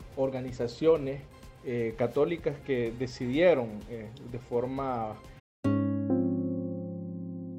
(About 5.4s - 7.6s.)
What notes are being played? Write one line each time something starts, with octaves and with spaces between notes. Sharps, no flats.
G#2 C#4
F3 C4